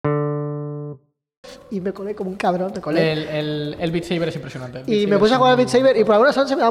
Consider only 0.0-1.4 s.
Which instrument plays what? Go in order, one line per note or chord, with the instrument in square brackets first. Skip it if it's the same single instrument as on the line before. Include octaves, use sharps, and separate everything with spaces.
[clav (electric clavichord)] D3